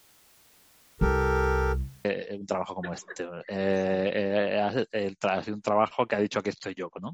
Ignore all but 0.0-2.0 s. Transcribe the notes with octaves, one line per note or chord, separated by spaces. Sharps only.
C2 G4 A4 A#4